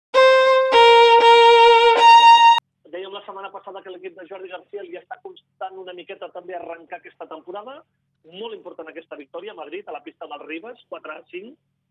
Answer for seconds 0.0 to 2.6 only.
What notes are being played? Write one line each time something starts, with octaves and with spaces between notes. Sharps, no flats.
C5
A#4
A#4
A#5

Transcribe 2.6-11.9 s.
Dèiem la setmana passada que l'equip de Jordi García li està constant una miqueta també arrencar aquesta temporada. Molt important aquesta victòria a Madrid, a la pista del Ribes, 4 a 5